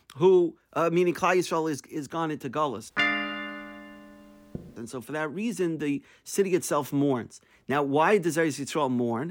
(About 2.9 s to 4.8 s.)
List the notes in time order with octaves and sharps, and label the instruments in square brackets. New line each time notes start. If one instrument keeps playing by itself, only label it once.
[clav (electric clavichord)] G#3 D4 F5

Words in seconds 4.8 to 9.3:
And so for that reason, the city itself mourns. Now, why does Eretz Yisrael mourn?